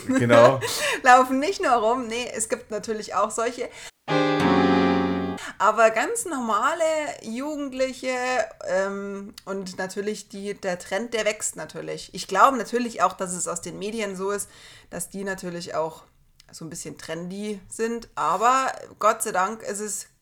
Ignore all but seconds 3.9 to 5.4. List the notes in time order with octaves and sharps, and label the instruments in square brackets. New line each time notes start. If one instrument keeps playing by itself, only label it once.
[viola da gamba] D#3 D4 C5 [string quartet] G4 G#4
[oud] F#2 [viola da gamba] F#3 A#3 C4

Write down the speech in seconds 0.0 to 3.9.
Genau. Laufen nicht nur rum. Nee, es gibt natürlich auch solche,